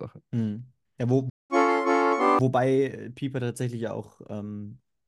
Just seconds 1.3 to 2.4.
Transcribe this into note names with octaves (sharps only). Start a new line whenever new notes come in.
C#4 F4 A4 C#6
C6
C#4 F4 A4 C#6
C#6
B3 D4 G4 C6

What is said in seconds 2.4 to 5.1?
wobei Pieper tatsächlich auch ähm, äh,